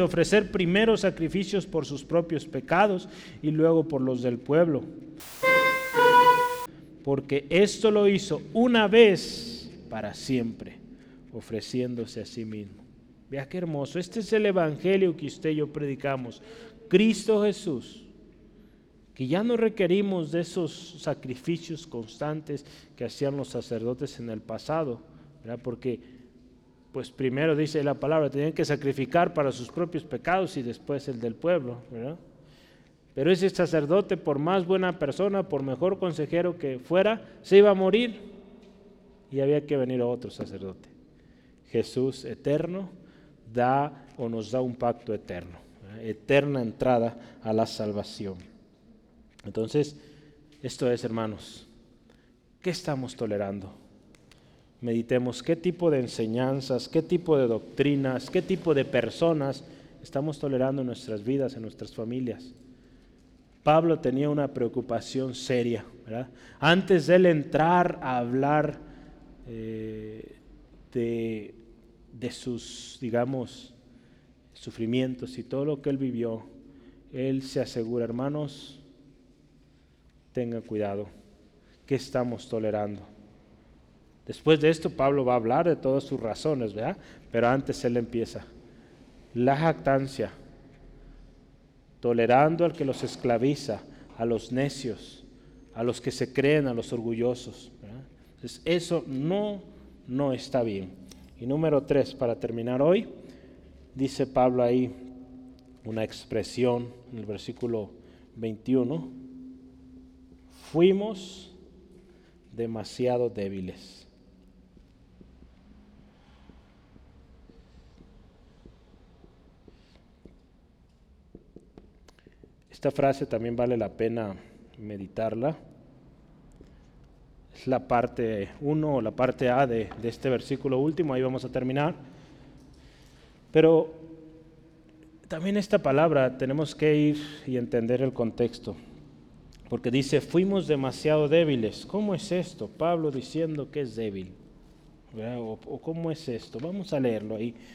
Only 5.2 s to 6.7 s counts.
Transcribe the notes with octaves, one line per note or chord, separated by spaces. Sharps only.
C5
B4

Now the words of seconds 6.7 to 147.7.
porque esto lo hizo una vez para siempre, ofreciéndose a sí mismo. Vea qué hermoso, este es el Evangelio que usted y yo predicamos, Cristo Jesús, que ya no requerimos de esos sacrificios constantes que hacían los sacerdotes en el pasado, ¿verdad? porque pues primero dice la palabra, tenían que sacrificar para sus propios pecados y después el del pueblo, Pero ese sacerdote, por más buena persona, por mejor consejero que fuera, se iba a morir y había que venir otro sacerdote. Jesús eterno da o nos da un pacto eterno, eterna entrada a la salvación. Entonces, esto es, hermanos, ¿qué estamos tolerando? Meditemos qué tipo de enseñanzas, qué tipo de doctrinas, qué tipo de personas estamos tolerando en nuestras vidas, en nuestras familias. Pablo tenía una preocupación seria. Antes de él entrar a hablar eh, de, de sus, digamos, sufrimientos y todo lo que él vivió, él se asegura, hermanos, tengan cuidado, ¿qué estamos tolerando? Después de esto, Pablo va a hablar de todas sus razones, ¿verdad? Pero antes él empieza. La jactancia, tolerando al que los esclaviza, a los necios, a los que se creen, a los orgullosos. Entonces, eso no, no está bien. Y número tres, para terminar hoy, dice Pablo ahí una expresión en el versículo 21. Fuimos demasiado débiles. Esta frase también vale la pena meditarla. Es la parte 1 o la parte A de, de este versículo último, ahí vamos a terminar. Pero también esta palabra tenemos que ir y entender el contexto. Porque dice, fuimos demasiado débiles. ¿Cómo es esto? Pablo diciendo que es débil. O, o, cómo es esto? Vamos a leerlo ahí,